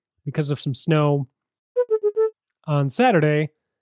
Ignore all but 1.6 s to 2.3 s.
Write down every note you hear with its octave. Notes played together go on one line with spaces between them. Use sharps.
B4
A4
G#4
A4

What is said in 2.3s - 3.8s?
on Saturday,